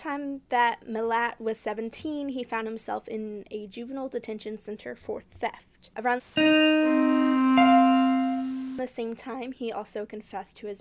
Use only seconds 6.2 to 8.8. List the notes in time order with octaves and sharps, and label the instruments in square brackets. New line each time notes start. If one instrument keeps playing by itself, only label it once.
[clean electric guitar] D#4
[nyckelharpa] C4
[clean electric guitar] F5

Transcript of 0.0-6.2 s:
time that Milat was 17, he found himself in a juvenile detention center for theft. Around